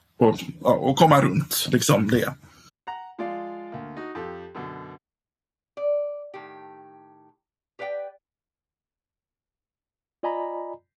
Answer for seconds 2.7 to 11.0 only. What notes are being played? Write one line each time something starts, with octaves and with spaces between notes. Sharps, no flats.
F#5 A#5
F3 G#3 F4 D5 F5
D2 A#3
D#4 F#4
F2 G4 A4
F#2 B2 D3
D5
A2 D#3 G4
G4 B4 D5 F5 G5
F4 D5 D#5 G#5 A#5 B5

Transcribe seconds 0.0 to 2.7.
Och, ja, och komma runt liksom det.